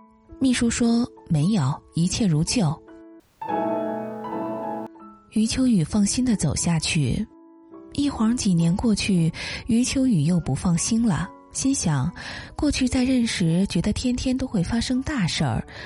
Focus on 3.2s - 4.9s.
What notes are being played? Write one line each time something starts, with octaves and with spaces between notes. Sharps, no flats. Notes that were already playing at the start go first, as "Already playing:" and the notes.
A5
B2 A3 D#4 G#5
B5
B2 A3 C#4 A5
G#5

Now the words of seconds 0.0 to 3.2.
秘书说没有，一切如旧。